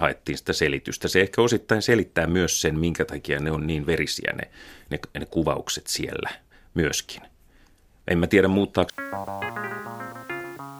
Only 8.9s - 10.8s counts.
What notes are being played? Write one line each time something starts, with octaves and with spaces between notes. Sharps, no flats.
C#4
G2
G2
A#2 G#4
G#3
G4
G#3
A#2
C4
C4
C#3 F4
C#3
C#3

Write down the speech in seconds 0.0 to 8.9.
haettiin sitä selitystä. Se ehkä osittain selittää myös sen, minkä takia ne on niin verisiä ne, ne, ne kuvaukset siellä myöskin. En mä tiedä, muuttaako